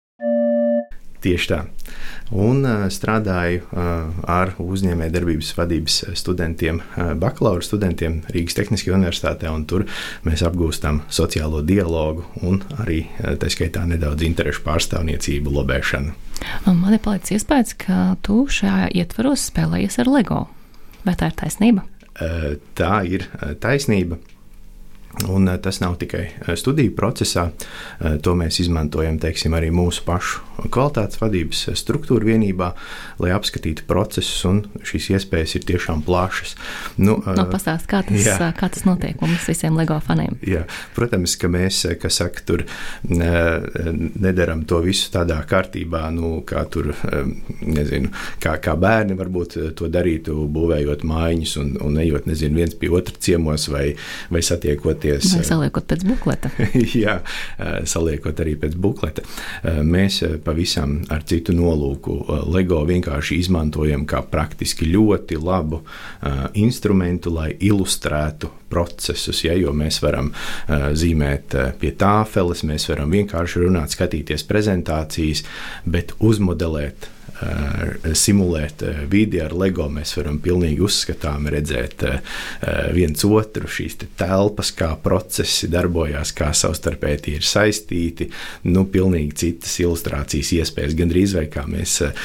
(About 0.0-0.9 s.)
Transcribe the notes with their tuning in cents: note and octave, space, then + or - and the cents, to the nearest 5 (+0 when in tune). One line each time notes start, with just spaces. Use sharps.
A#3 +20 D5 +0